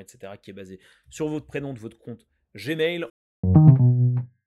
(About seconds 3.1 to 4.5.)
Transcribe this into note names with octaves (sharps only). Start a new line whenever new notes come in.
F#2
D#3
C3
B2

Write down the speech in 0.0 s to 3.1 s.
etc., qui est basée sur votre prénom de votre compte Gmail.